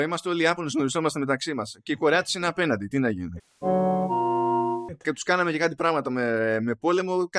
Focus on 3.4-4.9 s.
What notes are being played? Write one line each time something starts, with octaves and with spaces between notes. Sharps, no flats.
D#2 D3 F#3 C#5 F#5 C6
B2 F4 A#5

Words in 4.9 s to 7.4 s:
Ε, και τους κάναμε και κάτι πράγματα με, με πόλεμο.